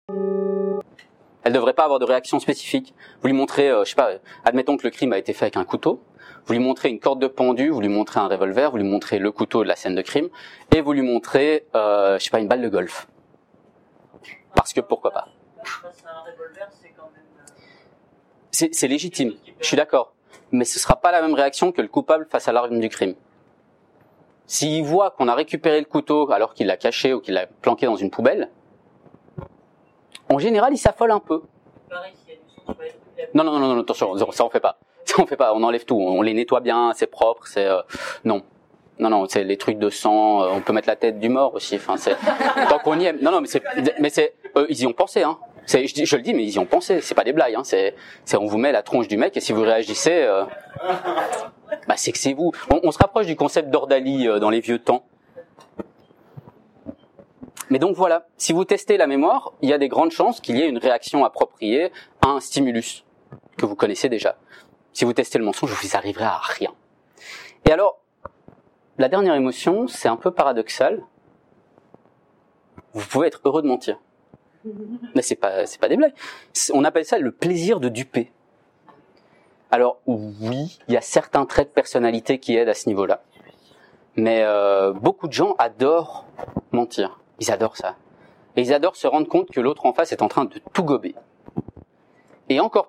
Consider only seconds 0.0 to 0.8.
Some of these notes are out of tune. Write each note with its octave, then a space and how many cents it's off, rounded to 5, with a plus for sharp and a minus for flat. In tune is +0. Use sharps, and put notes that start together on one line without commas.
G3 -30 G#4 -10 D5 +0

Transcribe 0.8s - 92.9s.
Elle ne devrait pas avoir de réaction spécifique. Vous lui montrez, euh, je sais pas, admettons que le crime a été fait avec un couteau, vous lui montrez une corde de pendu, vous lui montrez un revolver, vous lui montrez le couteau de la scène de crime, et vous lui montrez, euh, je sais pas, une balle de golf. Parce que pourquoi pas. C'est légitime, je suis d'accord. Mais ce sera pas la même réaction que le coupable face à l'arme du crime. S'il voit qu'on a récupéré le couteau alors qu'il l'a caché ou qu'il l'a planqué dans une poubelle, en général, il s'affole un peu. Non, non, non, non, attention, ça on fait pas. On fait pas, on enlève tout, on les nettoie bien, c'est propre, c'est euh, non. Non, non, c'est les trucs de sang. euh, on peut mettre la tête du mort aussi. Enfin, c'est tant qu'on y est. Non, non, mais c'est, mais c'est, ils y ont pensé. Hein. Je, le dis, mais ils y ont pensé. C'est pas des blagues. Hein. C'est, c'est, on vous met la tronche du mec et si vous réagissez, euh, bah c'est que c'est vous. On, se rapproche du concept d'Ordali euh, dans les vieux temps. Mais donc voilà, si vous testez la mémoire, il y a des grandes chances qu'il y ait une réaction appropriée à un stimulus que vous connaissez déjà. Si vous testez le mensonge, vous arriverez à rien. Et alors, la dernière émotion, c'est un peu paradoxal. Vous pouvez être heureux de mentir. Mais c'est pas, c'est pas des blagues. On appelle ça le plaisir de duper. Alors oui, il y a certains traits de personnalité qui aident à ce niveau-là. Mais euh, beaucoup de gens adorent mentir. Ils adorent ça. Et ils adorent se rendre compte que l'autre en face est en train de tout gober. Et encore